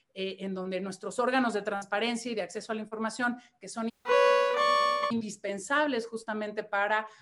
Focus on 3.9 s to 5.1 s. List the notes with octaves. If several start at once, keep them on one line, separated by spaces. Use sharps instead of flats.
B4 C#5
D5 C#6